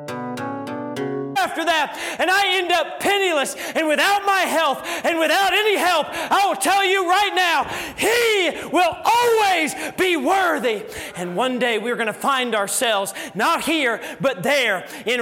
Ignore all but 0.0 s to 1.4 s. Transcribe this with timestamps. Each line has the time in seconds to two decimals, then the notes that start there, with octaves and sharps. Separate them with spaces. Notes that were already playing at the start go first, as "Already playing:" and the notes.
Already playing: D3
0.08 B2 B3
0.37 A2 C#4
0.67 B2 D4
0.96 C#3 F#4